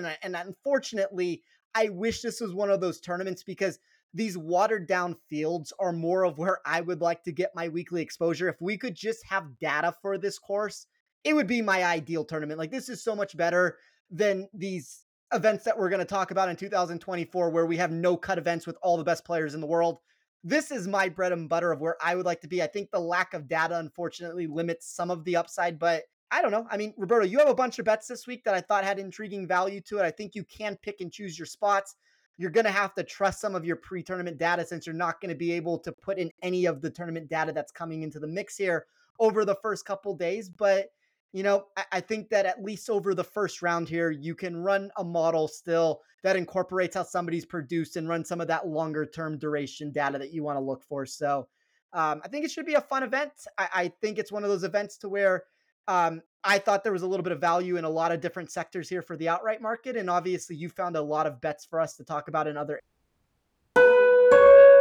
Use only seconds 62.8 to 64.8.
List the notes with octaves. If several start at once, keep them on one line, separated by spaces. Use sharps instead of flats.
B4
C#5